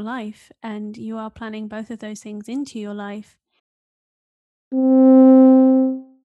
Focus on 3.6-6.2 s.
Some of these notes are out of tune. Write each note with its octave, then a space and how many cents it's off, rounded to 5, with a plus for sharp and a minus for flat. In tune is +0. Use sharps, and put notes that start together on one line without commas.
C4 +0